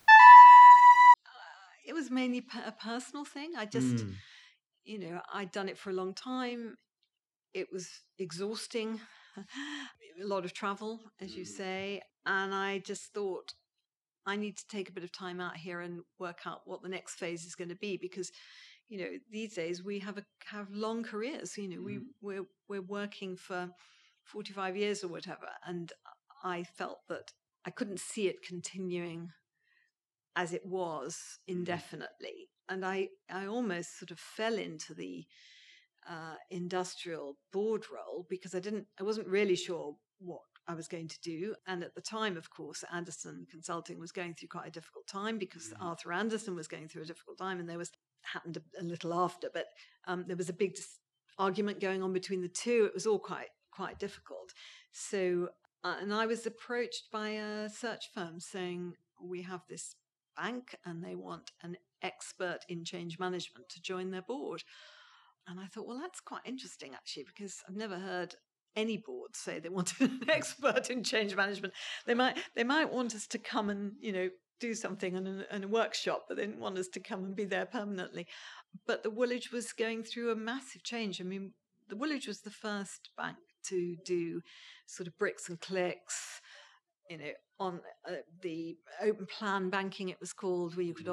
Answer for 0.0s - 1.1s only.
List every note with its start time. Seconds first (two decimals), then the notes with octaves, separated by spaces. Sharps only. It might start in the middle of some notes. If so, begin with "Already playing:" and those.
0.08 A5
0.19 B5